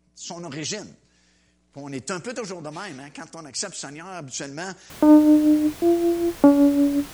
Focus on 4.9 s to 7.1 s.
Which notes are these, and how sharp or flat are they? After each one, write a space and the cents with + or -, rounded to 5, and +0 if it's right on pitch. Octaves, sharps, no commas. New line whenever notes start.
D#4 -45
F4 -40
C#4 +45